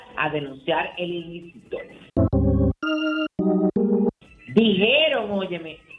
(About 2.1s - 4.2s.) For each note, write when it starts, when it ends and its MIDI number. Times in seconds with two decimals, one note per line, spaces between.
2.17 2.27 41
2.17 2.27 45
2.17 2.27 60
2.17 2.27 61
2.17 2.27 64
2.33 2.71 38
2.33 2.71 44
2.33 2.71 55
2.33 2.71 60
2.33 2.71 61
2.83 3.26 63
2.83 3.26 89
3.39 3.69 54
3.39 3.69 55
3.39 3.69 63
3.76 4.09 55
3.76 4.09 56
3.76 4.09 58